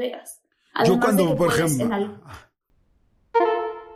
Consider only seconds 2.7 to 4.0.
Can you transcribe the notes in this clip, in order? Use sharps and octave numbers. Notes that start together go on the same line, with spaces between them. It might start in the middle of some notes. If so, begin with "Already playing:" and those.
A#4
F4
A4